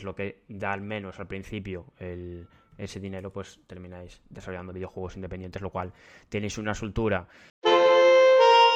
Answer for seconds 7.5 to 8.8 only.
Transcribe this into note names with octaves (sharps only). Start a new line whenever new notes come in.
F4 A4 C5
A#4